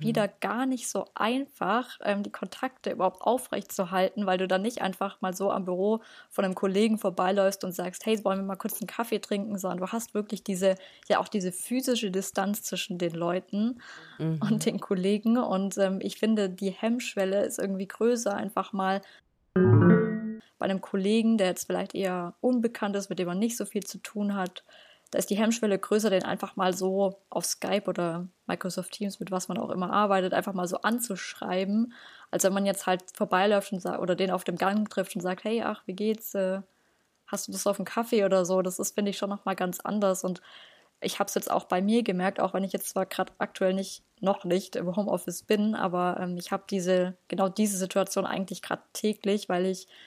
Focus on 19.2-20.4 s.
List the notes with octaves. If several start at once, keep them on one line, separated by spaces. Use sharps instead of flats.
F#3
A2
D3
F3
A3